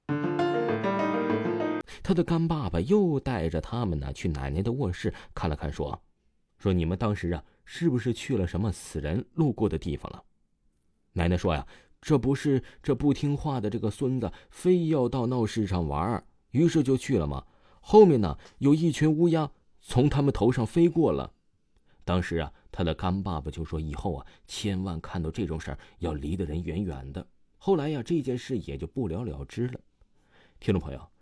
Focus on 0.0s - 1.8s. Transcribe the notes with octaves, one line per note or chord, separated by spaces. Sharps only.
D3
F3
F4
A#3
A2
G3
D#4
A#3
A2
F3
D#4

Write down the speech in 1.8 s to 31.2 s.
他的干爸爸又带着他们呢去奶奶的卧室看了看，说：“说你们当时啊，是不是去了什么死人路过的地方了？”奶奶说：“呀，这不是这不听话的这个孙子非要到闹市上玩，于是就去了嘛。后面呢，有一群乌鸦从他们头上飞过了。当时啊，他的干爸爸就说：以后啊，千万看到这种事儿要离的人远远的。后来呀，这件事也就不了了之了。听众朋友。”